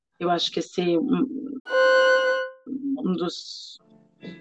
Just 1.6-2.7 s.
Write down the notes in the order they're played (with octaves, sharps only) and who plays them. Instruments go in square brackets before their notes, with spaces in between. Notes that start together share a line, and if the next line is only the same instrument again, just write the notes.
[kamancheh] C5 F#6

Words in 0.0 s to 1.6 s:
eu acho que ser um,